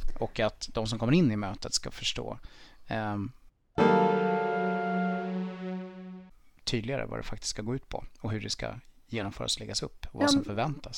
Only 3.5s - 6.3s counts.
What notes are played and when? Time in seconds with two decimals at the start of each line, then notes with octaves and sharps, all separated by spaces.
3.78 D#3 F#3 G3 A#3 A4 F5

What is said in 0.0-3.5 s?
Och att de som kommer in i mötet ska förstå eh,